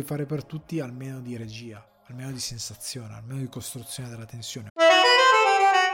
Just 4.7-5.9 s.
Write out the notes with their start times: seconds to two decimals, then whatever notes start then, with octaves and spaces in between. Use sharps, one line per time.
4.79 E4
4.90 F#4
5.04 B4
5.18 C5
5.32 A4
5.45 G4
5.59 G4
5.73 F#4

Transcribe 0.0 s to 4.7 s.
fare per tutti, almeno di regia, almeno di sensazione, almeno di costruzione della tensione,